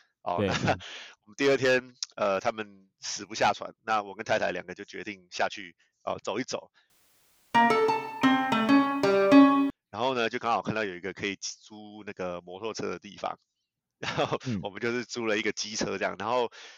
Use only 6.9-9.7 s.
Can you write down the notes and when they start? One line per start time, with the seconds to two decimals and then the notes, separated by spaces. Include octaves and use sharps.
7.54 A#3
7.70 A4
7.88 A5
8.23 C4
8.52 A3
8.69 C#4
9.03 G3
9.32 C#4